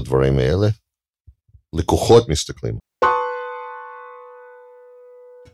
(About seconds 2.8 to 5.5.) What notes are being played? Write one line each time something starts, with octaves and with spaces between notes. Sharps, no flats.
B4 A5 C6 C#6 D#6 F#6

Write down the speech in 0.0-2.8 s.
הדברים האלה. לקוחות מסתכלים